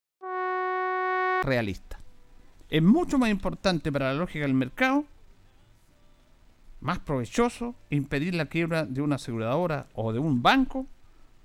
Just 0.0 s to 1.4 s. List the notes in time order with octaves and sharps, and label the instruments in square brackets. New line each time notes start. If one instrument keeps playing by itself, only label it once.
[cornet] F#4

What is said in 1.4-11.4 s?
realista. Es mucho más importante para la lógica del mercado más provechoso impedir la quiebra de una aseguradora o de un banco